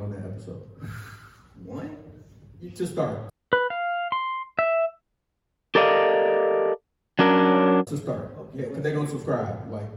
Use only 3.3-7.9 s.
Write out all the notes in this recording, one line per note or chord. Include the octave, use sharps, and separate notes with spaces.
B4
F5
C6
E5
G4 A4 A#4 D5 D#5 F5
F#3 C#4 D4 A#4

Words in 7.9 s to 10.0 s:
to start. Okay. Yeah, because they're going to subscribe. Like,